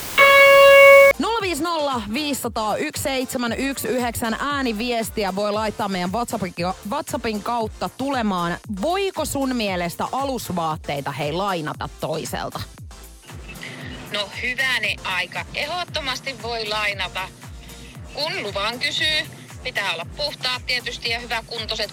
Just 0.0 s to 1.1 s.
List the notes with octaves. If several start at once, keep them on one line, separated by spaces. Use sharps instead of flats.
C#5